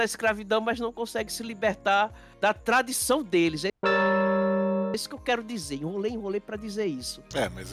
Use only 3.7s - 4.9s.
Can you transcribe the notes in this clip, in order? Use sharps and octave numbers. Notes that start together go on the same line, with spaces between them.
G3 A#4 C#5 E6 A6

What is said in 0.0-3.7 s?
escravidão, mas não conseguem se libertar da tradição deles. É